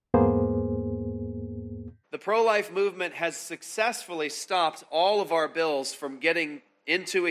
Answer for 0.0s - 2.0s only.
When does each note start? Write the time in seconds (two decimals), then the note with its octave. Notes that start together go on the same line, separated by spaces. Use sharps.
0.14 E2 G#2 A#3 B3 G#4 C5